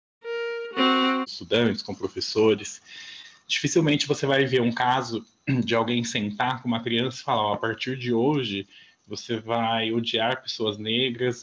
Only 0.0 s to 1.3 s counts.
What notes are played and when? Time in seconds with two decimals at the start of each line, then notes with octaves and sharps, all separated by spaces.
0.25 A#4
0.74 C4 F#4